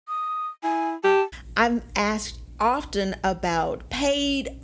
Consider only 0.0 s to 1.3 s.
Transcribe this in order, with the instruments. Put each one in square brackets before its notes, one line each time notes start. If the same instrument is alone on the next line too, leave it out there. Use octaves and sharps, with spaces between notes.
[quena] D#6
[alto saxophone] E4 [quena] G#5
[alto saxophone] G4 [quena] A5